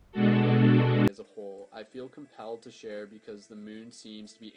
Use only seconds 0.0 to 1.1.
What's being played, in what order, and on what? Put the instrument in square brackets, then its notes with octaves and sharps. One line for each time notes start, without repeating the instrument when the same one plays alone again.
[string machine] B2 G#3 D4 F#4 A4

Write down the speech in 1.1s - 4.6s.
as a whole. I feel compelled to share because the moon seems to be